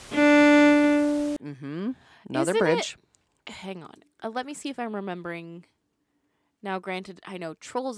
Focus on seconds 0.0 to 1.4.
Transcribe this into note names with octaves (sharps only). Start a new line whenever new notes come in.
D4